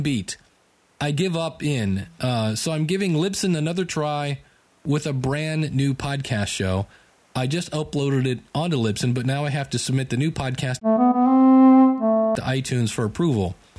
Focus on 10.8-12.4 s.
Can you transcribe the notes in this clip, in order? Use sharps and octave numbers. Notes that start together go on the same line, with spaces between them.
A3
B3
B3
C4
A3